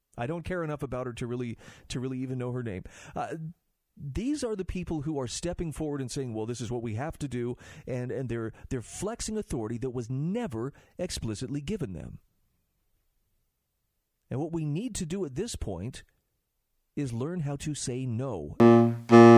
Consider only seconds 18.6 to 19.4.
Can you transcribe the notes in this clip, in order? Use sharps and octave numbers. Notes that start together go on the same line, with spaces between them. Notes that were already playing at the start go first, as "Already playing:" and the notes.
Already playing: A#2
A#2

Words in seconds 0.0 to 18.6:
I don't care enough about her to really to really even know her name. Uh, these are the people who are stepping forward and saying, "Well, this is what we have to do," and and they're they're flexing authority that was never explicitly given them. And what we need to do at this point is learn how to say no.